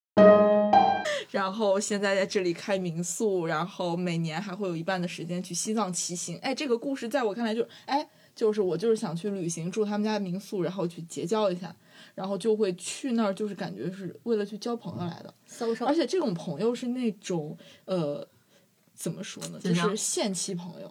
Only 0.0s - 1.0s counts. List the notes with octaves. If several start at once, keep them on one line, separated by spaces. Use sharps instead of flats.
G#3 D#5
G5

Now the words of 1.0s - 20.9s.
然后现在在这里开民宿，然后每年还会有一半的时间去西藏骑行。哎，这个故事在我看来就哎，就是我就是想去旅行，住他们家民宿，然后去结交一下。然后就会去那儿，就是感觉是为了去交朋友来的，而且这种朋友是那种呃，怎么说呢，就是限期朋友。